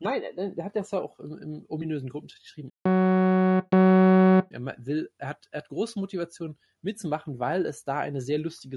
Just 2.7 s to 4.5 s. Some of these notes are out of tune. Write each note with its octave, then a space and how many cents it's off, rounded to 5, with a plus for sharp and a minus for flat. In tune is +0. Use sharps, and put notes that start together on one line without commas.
F#3 +10
F#3 +20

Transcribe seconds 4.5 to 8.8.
Er will, er hat, er hat große Motivation mitzumachen, weil es da eine sehr lustige